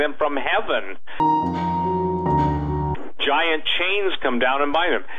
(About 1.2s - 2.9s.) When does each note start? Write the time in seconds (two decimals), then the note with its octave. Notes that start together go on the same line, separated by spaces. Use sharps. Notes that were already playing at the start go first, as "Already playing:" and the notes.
Already playing: D#3 A#5
1.42 F2
1.84 F#3
2.26 D2 A#5
2.68 F#3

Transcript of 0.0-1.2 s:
then from heaven,